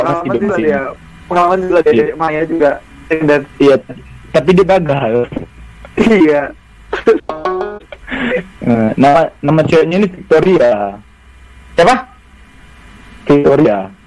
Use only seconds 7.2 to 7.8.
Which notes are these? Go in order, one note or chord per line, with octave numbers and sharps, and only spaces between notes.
D#3
F#3
G#3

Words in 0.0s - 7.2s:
masih hidup di juga sini dia. Pengalaman juga dia Iya. dari Maya juga. Dan iya tapi dia gagal iya.